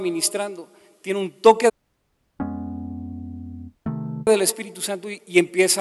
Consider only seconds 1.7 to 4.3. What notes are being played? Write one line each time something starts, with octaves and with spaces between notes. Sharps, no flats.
F2 G#3 B3 C#4
C3 D#3 A3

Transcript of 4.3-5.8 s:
del Espíritu Santo y, empieza